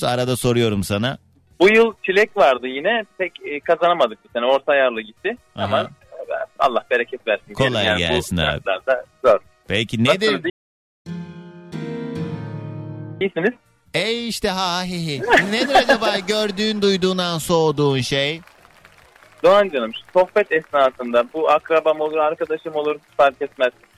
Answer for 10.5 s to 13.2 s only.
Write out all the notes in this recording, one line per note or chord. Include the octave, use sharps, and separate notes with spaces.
F3 G#3
D#3 G#3 A#3 C4 E4
A2 D3 D#3 F3 D#4